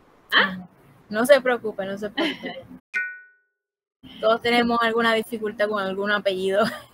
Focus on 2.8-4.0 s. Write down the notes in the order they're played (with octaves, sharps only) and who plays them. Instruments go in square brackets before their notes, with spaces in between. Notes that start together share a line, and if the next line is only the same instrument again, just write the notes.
[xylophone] F#6 A#6 C7 D7 D#7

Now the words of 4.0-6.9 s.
Todos tenemos alguna dificultad con algún apellido.